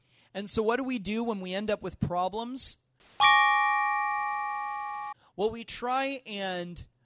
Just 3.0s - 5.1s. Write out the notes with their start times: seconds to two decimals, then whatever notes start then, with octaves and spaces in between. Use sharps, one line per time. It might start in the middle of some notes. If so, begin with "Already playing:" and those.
3.20 G#5 C#6 D6 A#6 D7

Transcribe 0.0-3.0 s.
And so, what do we do when we end up with problems?